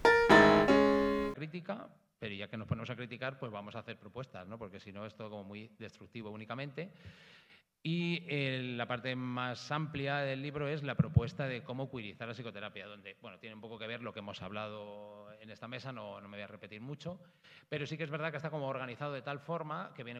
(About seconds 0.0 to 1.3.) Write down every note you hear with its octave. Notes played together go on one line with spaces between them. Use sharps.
A#4 A6
A1 D#3 G#3 E4 A#5 A6
G#3 C#4